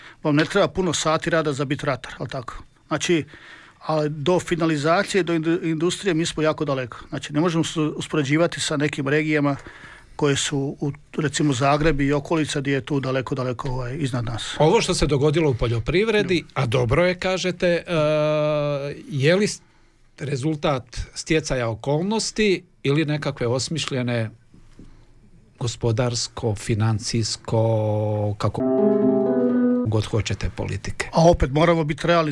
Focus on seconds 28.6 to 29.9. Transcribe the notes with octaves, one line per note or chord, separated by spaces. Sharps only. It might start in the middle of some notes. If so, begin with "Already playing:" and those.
Already playing: C3
G#3
C3
B3
B3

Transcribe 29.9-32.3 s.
god hoćete politike. A opet moramo biti realni,